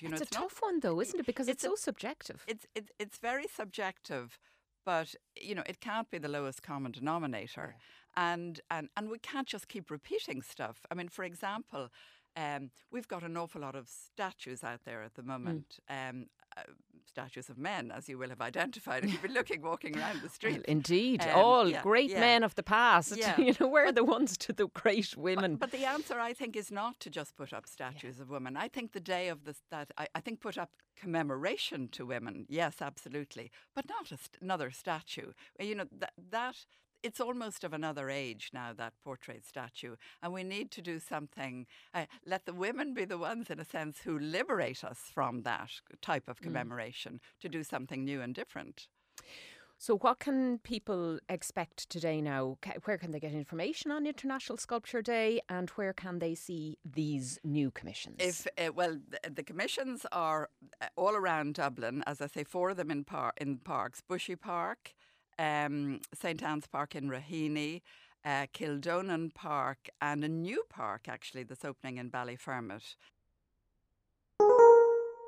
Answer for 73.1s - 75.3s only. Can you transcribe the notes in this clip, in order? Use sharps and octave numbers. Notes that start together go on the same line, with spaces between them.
G#4
B4
A#4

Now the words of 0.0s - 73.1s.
You know, it's, it's a not tough one, though, isn't it? Because it's, it's a- so subjective. it's it's it's very subjective, but you know it can't be the lowest common denominator, and and and we can't just keep repeating stuff. I mean, for example. Um, we've got an awful lot of statues out there at the moment. Um, uh, statues of men, as you will have identified if you've been looking walking around the Well, street. indeed, Um, all yeah, great yeah. men of the past. Yeah. You know, we're the ones to the great women. But the answer, I think, is not to just put up statues of women. I think the day of this, that I, I think put up commemoration to women, yes, absolutely, but not a st- another statue. You know that that it's almost of another age now that portrait statue, and we need to do something. Uh, let the women be the ones, in a sense, who liberate us from that type of commemoration to do something new and different. So, what can people expect today now? Where can they get information on International Sculpture Day and where can they see these new commissions? If uh, well, the, commissions are uh, all around Dublin. As I say, four of them in par- in parks: Bushy Park, um, St Anne's Park in Raheny, uh, Kildonan Park, and a new park actually that's opening in Ballyfermot.